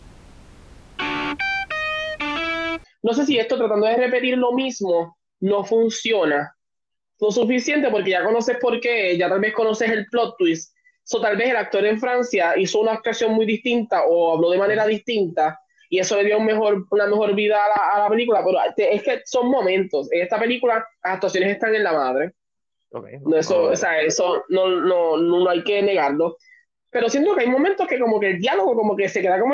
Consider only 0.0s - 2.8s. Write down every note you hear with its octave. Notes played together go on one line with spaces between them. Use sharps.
D4 F#4
G5
D#5
D4
E4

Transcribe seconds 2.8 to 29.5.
No sé si esto tratando de repetir lo mismo no funciona lo suficiente porque ya conoces por qué, ya tal vez conoces el plot twist So, tal vez el actor en Francia hizo una actuación muy distinta o habló de manera distinta y eso le dio un mejor, una mejor vida a la, película, pero es que son momentos. En esta película las actuaciones están en la madre. no, eso, o sea, eso no, no, no, hay que negarlo. Pero siento que hay momentos que como que el diálogo como que se queda como